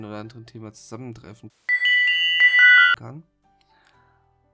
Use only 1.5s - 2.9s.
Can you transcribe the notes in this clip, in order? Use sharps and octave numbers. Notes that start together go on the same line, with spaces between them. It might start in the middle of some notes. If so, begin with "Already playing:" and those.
B6
F#7
F7
B6
F#6
F6